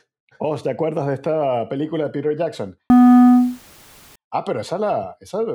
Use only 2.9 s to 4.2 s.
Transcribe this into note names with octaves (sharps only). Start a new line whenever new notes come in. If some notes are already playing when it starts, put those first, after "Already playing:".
Already playing: B3